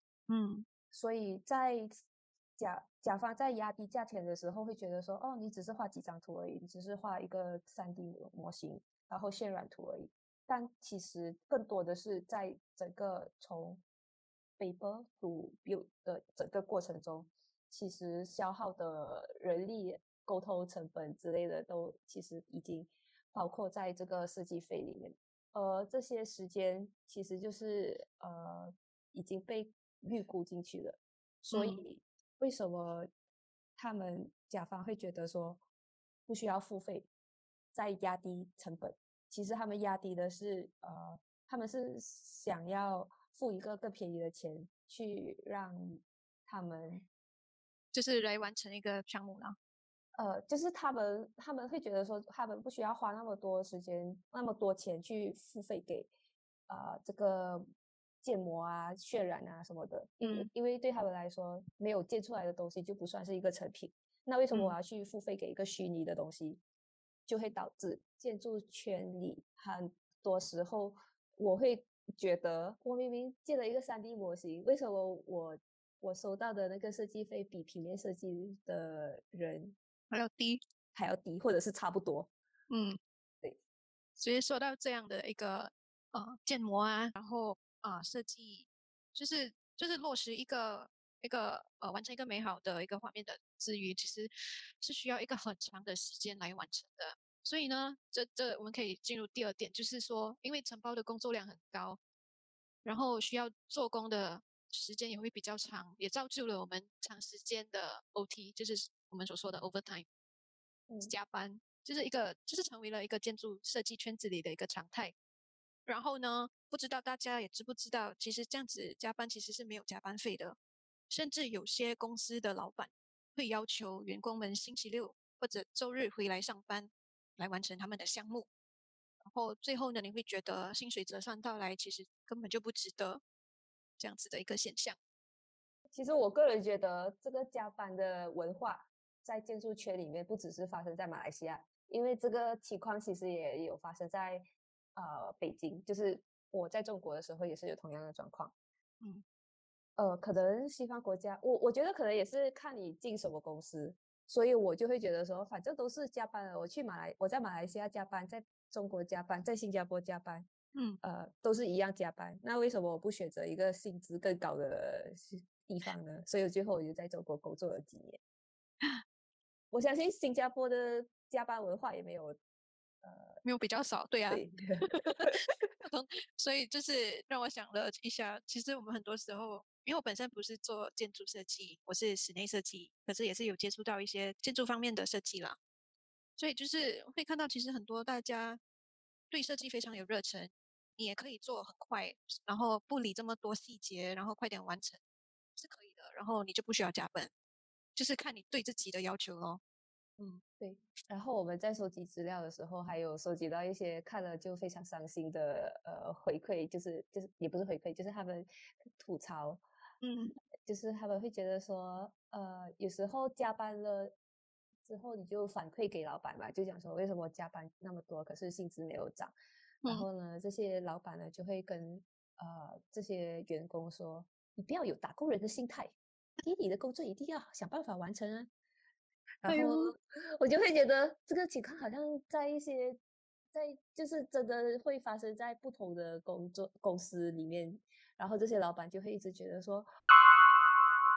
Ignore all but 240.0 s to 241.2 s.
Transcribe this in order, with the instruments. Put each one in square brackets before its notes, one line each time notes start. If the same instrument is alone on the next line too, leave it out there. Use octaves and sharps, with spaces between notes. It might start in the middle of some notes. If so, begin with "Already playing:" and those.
[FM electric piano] C6 C#6 D#6 E6 F#6